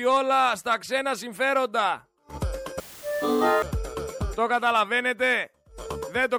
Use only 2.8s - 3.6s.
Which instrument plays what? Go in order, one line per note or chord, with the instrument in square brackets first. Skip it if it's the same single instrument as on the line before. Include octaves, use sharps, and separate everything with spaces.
[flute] D5
[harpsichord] B3 C4 [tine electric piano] D4 G#4 A4 [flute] D6
[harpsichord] D#4 A4 [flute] F4 [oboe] D#5 [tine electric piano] G5 A5